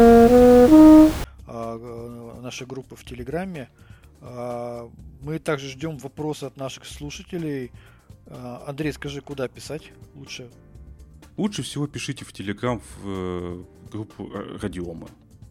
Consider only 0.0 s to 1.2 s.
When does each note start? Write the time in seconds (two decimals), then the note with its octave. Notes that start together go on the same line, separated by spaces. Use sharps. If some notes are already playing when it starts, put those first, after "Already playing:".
Already playing: A#3
0.29 B3
0.68 D#4